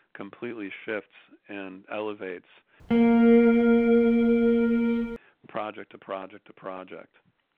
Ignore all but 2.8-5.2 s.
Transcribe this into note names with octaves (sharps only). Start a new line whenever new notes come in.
A#3 A#4